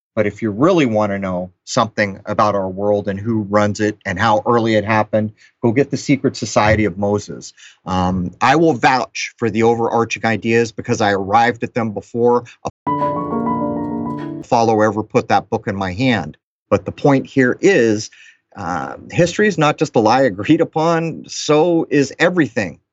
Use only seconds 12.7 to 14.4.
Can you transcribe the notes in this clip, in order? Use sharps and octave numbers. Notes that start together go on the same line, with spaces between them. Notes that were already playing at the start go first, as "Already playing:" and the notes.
D3 B5
D4 B5
D3 C#6
A#3 C#6
D3 B5
D4
D3 A#5
A#3
D3 B5
E4